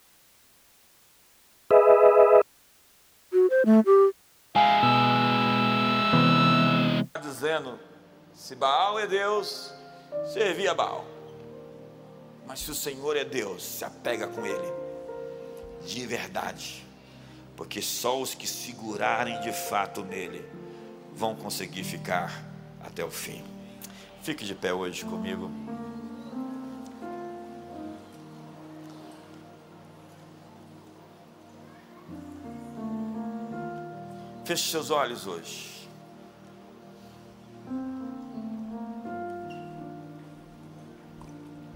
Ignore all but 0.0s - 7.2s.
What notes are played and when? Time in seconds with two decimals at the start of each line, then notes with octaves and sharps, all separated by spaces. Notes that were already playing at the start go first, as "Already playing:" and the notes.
1.71 G#4 B4 D#5 E5
3.32 F#4
3.50 C5
3.65 A3
3.86 G4
4.56 G#3 E4 F5 G#5
4.83 B2 E6
6.13 C3 E3 B3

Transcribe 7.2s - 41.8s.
dizendo: se Baal é Deus, servia Baal. Mas se o Senhor é Deus, se apega com Ele, de verdade, porque só os que segurarem de fato nele vão conseguir ficar até o fim. Fique de pé hoje comigo. Feche seus olhos hoje.